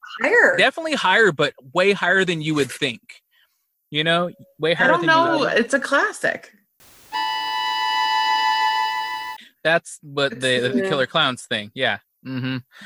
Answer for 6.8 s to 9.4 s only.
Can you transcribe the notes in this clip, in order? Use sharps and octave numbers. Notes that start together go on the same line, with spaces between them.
A5 B5